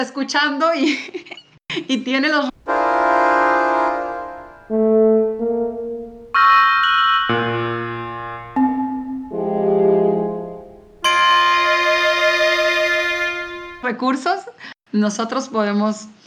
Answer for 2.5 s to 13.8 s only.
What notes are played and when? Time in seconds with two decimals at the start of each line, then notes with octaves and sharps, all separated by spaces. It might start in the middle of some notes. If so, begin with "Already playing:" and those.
2.68 D4 E4 F4 G#4 A#4 C5
4.71 A3
5.40 A#3
6.34 C#6 E6 F6 G6 A#6
6.83 F#6 F#7
7.29 A#2
8.56 C4
9.33 F3 G#3 E4 G4
11.04 F4 D#5 C6 G#6 D7